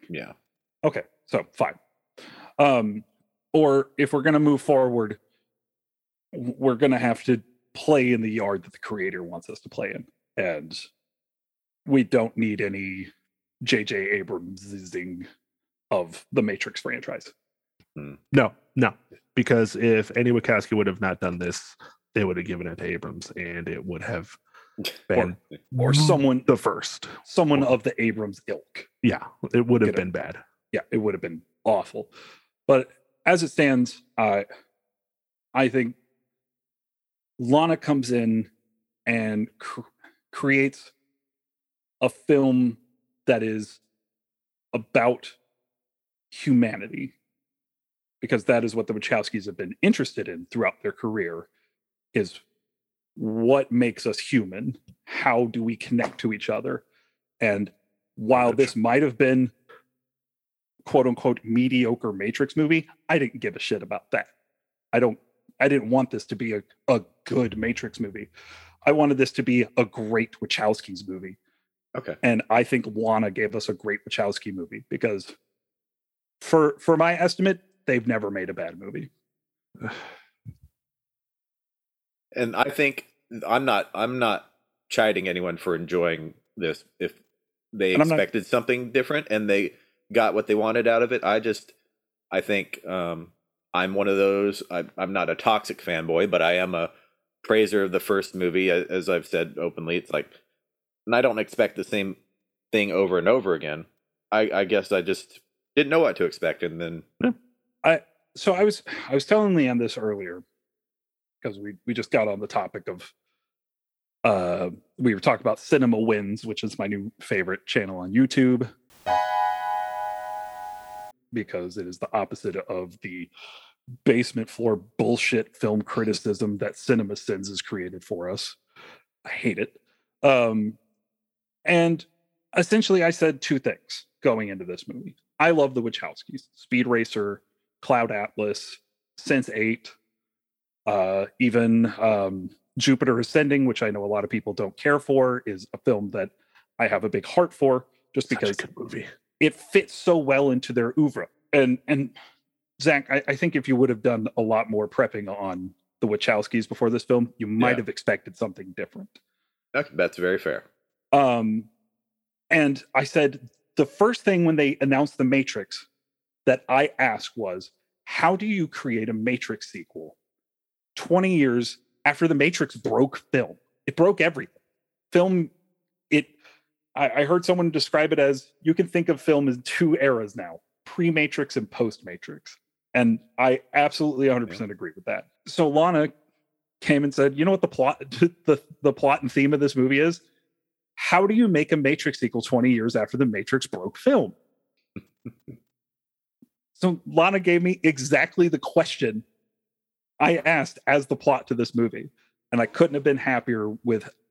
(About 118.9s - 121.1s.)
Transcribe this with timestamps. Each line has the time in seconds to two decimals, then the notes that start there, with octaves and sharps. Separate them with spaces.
119.06 D#5 F#5 G#5 B5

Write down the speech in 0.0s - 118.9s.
Yeah. Okay, so fine. Um, or if we're gonna move forward, we're gonna have to play in the yard that the creator wants us to play in, and we don't need any J.J. Abramsing of the Matrix franchise. No, no, because if Andy Wachowski would have not done this, they would have given it to Abrams, and it would have been Or someone, the first. someone of the Abrams ilk. Yeah, it would have Get it. been bad. yeah, it would have been awful. But as it stands, uh, I think Lana comes in and cr- creates a film that is about humanity because that is what the Wachowskis have been interested in throughout their career is what makes us human. How do we connect to each other? And while this might have been quote unquote mediocre matrix movie i didn't give a shit about that. I don't i didn't want this to be a, a good matrix movie. I wanted this to be a great wachowskis movie. Okay. and i think lana gave us a great wachowski movie because for for my estimate they've never made a bad movie And I think I'm not I'm not chiding anyone for enjoying this if they And I'm not- expected something different and they got what they wanted out of it. I just I think um I'm one of those I I'm not a toxic fanboy, but I am a praiser of the first movie as I've said openly. It's like and I don't expect the same thing over and over again. I I guess I just didn't know what to expect and then I. so I was I was telling Leanne this earlier because we we just got on the topic of uh we were talking about cinema wins, which is my new favorite channel on YouTube